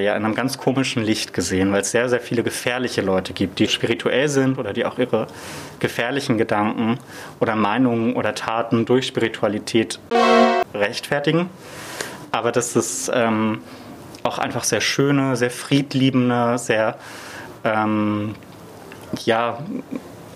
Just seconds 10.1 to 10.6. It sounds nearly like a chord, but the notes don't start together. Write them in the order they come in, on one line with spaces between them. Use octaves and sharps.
A#3 F#4 C5 E5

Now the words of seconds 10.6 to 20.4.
rechtfertigen. Aber dass es ähm, auch einfach sehr schöne, sehr friedliebende, sehr ähm, ja,